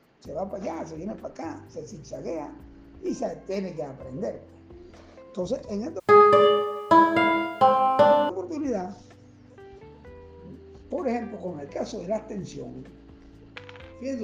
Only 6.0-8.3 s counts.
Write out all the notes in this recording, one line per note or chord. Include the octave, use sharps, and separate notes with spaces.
G#4
D5
E4
F5
C4
D4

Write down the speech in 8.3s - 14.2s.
oportunidad, por ejemplo, con el caso de la abstención, fíjense